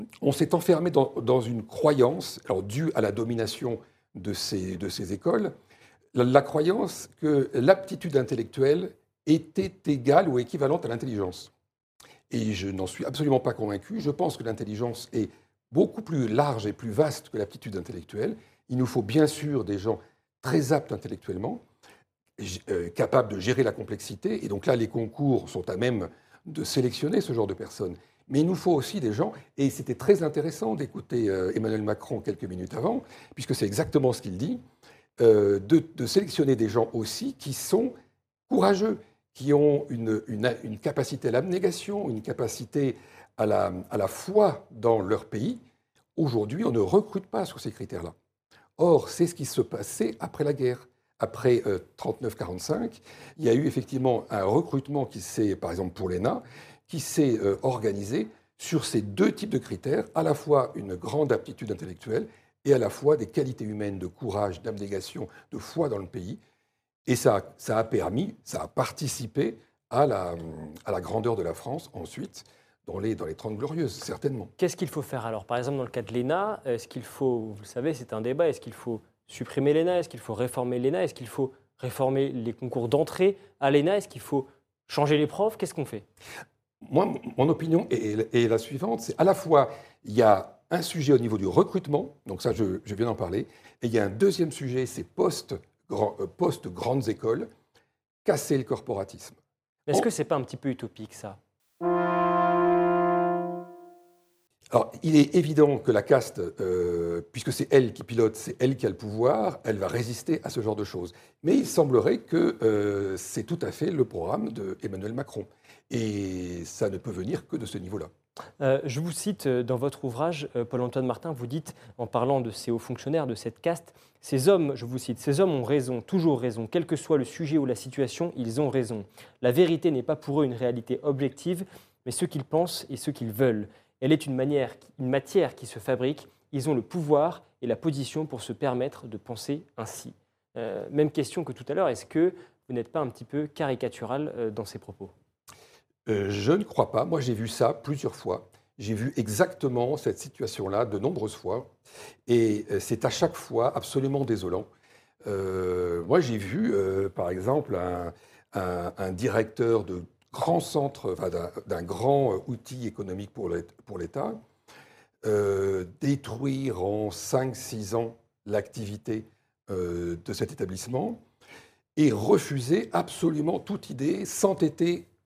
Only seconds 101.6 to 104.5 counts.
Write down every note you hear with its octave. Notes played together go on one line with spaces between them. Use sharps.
F3 E4 F4